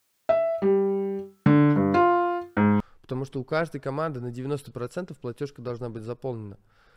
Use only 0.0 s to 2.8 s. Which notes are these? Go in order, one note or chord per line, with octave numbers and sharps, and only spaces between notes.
E5
G3
D3
G2
F4
G#2